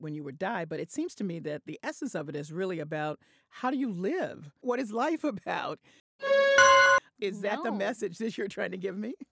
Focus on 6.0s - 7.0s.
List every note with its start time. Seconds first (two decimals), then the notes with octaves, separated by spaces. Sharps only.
6.22 C#5
6.58 C6 F#6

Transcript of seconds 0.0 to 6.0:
when you would die, but it seems to me that the essence of it is really about how do you live? What is life about?